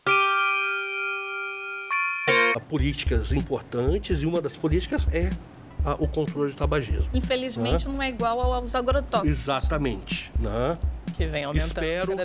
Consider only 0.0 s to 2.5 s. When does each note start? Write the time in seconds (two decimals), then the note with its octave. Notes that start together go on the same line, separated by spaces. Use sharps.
0.07 G4 F6 D7 D#7
1.91 C#6 A6 D7
2.28 A#3 F4 C5 A6 A#6 C#7